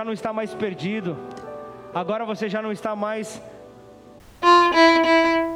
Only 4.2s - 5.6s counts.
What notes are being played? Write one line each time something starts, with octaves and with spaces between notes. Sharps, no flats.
F4
E4
E4